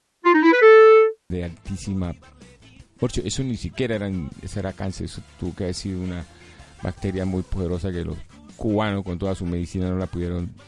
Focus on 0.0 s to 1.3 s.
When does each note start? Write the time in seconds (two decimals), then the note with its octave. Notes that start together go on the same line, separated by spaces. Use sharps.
0.24 F4
0.33 D#4
0.43 E4
0.52 B4
0.62 A4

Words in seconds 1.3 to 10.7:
de altísima... Por hecho, eso ni siquiera eso era cáncer, eso tuvo que haber sido una bacteria muy poderosa que los cubanos con toda su medicina no la pudieron